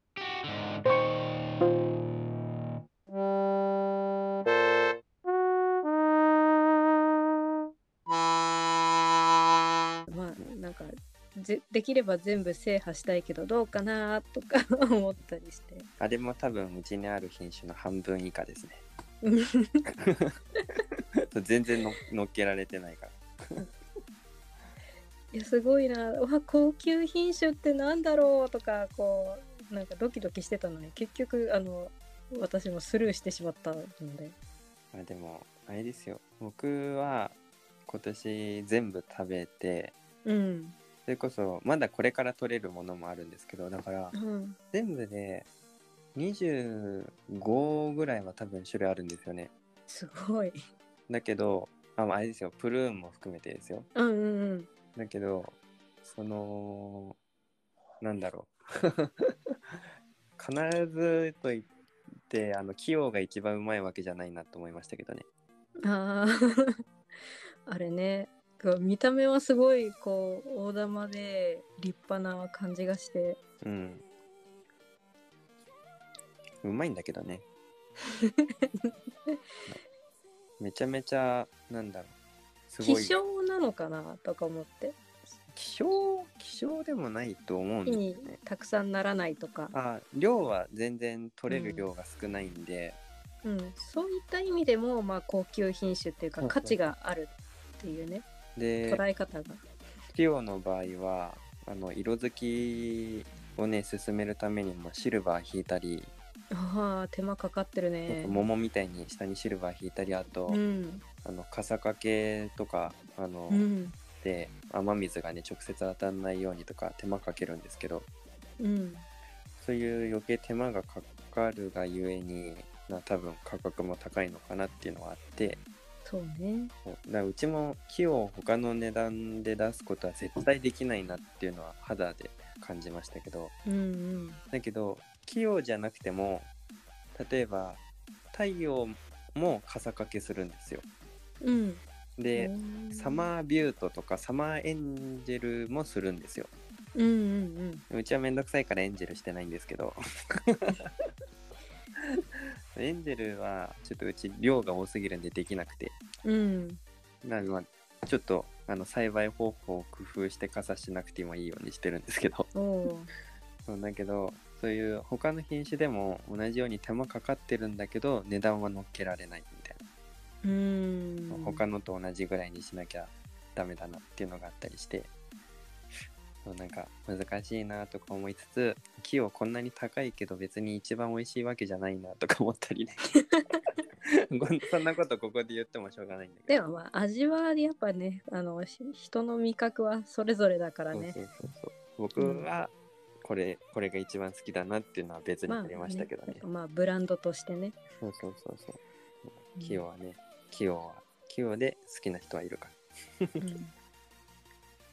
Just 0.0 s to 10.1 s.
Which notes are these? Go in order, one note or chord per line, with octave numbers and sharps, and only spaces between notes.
F#4 G4
G#2 D3
A#2 D#3 C5 C#6
F4 C5
G3
A#2 A4 C5
F#4
D#4
E3 B5